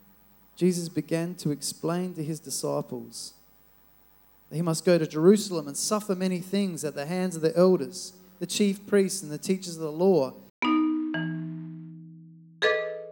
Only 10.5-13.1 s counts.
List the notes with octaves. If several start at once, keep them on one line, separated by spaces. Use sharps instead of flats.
B3 D#4
E3
G#4 A4 B4 D#5 D6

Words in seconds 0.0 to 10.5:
Jesus began to explain to his disciples he must go to Jerusalem and suffer many things at the hands of the elders, the chief priests, and the teachers of the law,